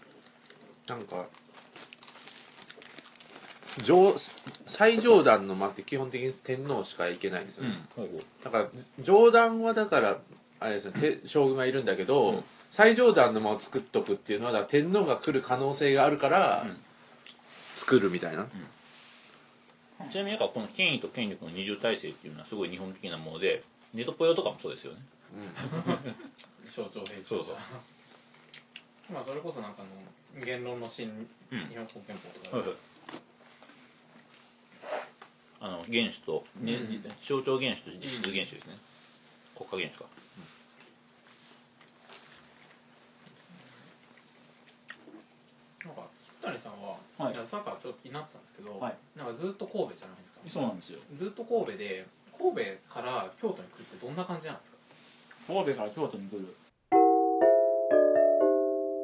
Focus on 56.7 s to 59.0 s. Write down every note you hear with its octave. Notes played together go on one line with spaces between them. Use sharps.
E4 G4 A#4 F#5
F4 G#4 C5 E5
D4 F#4 A4 D5 D#5
E5
D#4 G4 C5